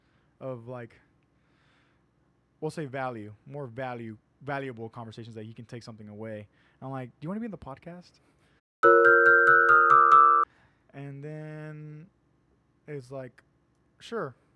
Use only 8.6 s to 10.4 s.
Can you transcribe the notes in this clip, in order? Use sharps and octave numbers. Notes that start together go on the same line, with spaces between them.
F4 A#4 C#5 E6 F#6
F6 G6
F6 G6
E6 F#6
D#6 F6
D6 E6
D6 E6